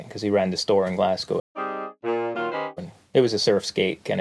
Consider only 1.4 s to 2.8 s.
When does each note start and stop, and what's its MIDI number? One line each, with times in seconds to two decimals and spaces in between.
1.56 1.85 55
1.56 1.85 60
1.56 1.85 63
1.56 1.85 68
1.56 1.85 74
1.56 1.85 75
2.04 2.29 46
2.35 2.49 46
2.35 2.49 51
2.35 2.49 54
2.35 2.49 65
2.52 2.66 51
2.52 2.66 61
2.52 2.66 63
2.52 2.66 67
2.52 2.66 71
2.52 2.66 72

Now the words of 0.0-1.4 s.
because he ran the store in Glasgow,